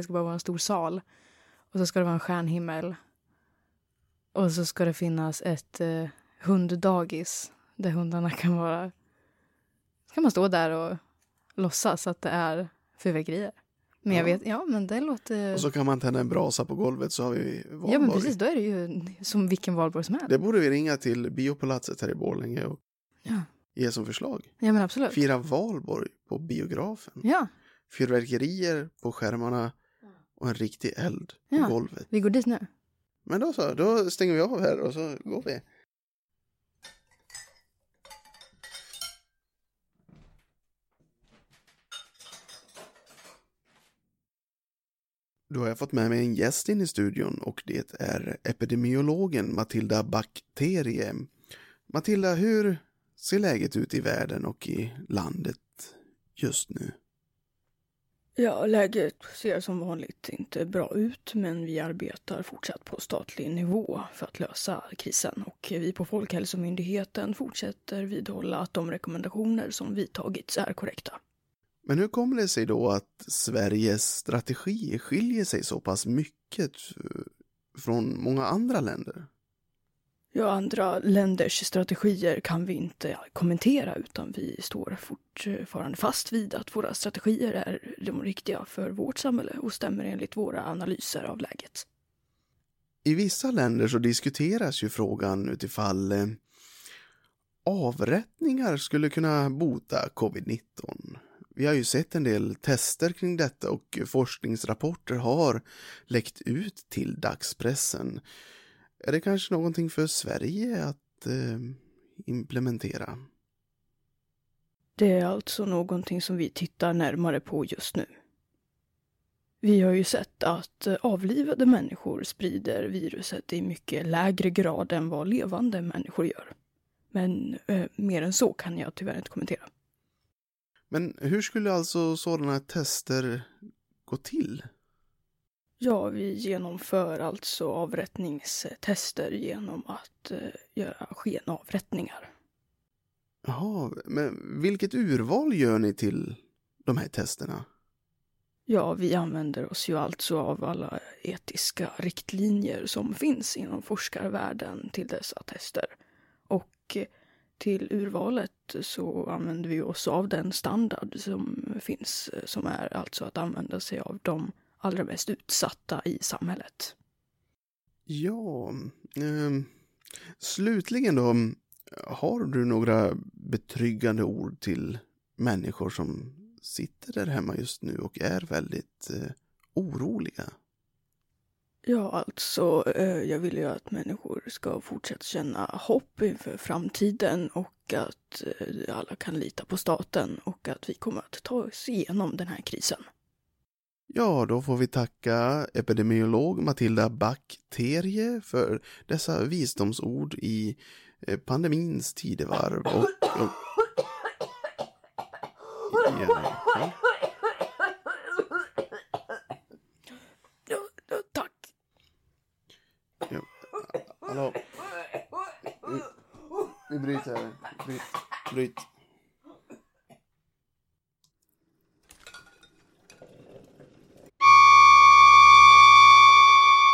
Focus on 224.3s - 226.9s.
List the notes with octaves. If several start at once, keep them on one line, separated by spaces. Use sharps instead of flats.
C#6 D6